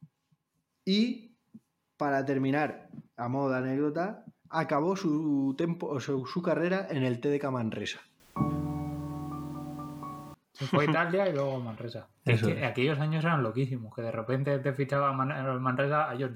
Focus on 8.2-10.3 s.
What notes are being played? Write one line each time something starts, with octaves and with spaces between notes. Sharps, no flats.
E2 D3 C#6
D6
D6
D6
C#6